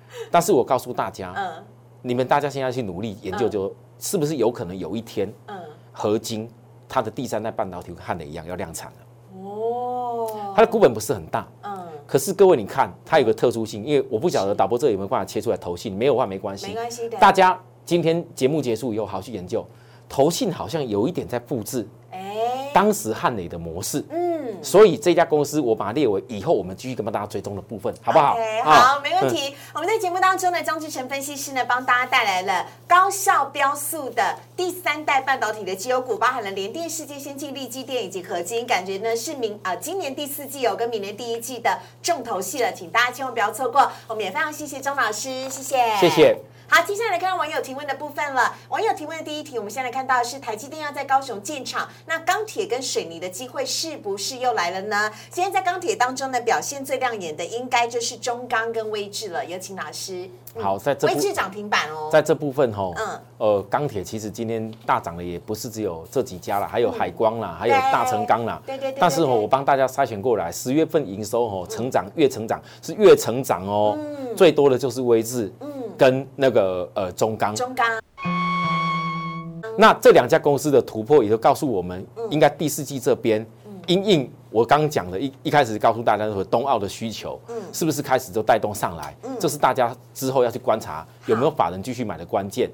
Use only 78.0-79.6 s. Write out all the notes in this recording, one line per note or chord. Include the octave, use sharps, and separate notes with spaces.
F3 C#6 D#7
E3